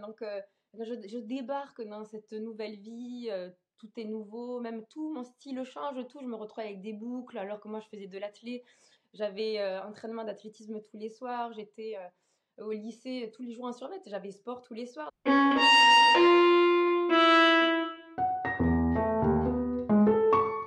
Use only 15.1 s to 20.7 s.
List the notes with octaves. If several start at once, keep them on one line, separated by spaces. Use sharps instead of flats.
C#4
A#5
F4
E4
F#5
A#6
E2
A3
D#2
B3
G#3
A4
C#6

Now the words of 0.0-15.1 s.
Donc, je, débarque dans cette nouvelle vie, euh, tout est nouveau, même tout, mon style change, tout. Je me retrouve avec des boucles, alors que moi je faisais de l'athlé. J'avais euh, entraînement d'athlétisme tous les soirs, j'étais euh, au lycée tous les jours en survêt, j'avais sport tous les soirs.